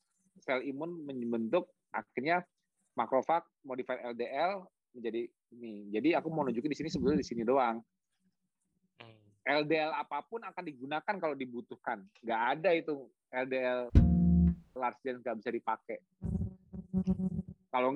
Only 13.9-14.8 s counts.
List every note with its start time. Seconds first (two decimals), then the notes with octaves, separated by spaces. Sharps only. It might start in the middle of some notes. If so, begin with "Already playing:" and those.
13.95 D#2 F3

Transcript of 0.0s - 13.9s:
sel imun membentuk akhirnya makrofag modified LDL menjadi ini. Jadi aku mau nunjukin di sini sebetulnya di sini doang. LDL hmm. apa pun akan digunakan kalau dibutuhkan. Nggak ada itu LDL